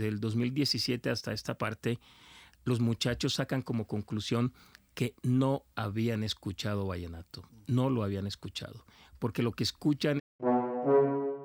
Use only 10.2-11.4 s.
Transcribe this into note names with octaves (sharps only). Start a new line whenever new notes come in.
B2
C#3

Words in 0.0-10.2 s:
del 2017 hasta esta parte, los muchachos sacan como conclusión que no habían escuchado vallenato, no lo habían escuchado, porque lo que escuchan